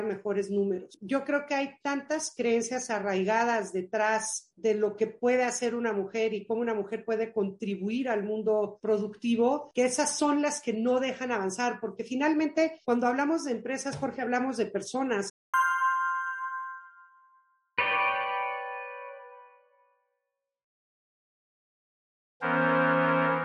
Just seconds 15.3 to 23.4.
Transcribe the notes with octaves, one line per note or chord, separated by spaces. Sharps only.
C6 F6 G6
B4 C#5 D5 G5
E3 B3 C#4 A#4 C5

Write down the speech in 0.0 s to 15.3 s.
mejores números. Yo creo que hay tantas creencias arraigadas detrás de lo que puede hacer una mujer y cómo una mujer puede contribuir al mundo productivo, que esas son las que no dejan avanzar, porque finalmente cuando hablamos de empresas, Jorge, hablamos de personas,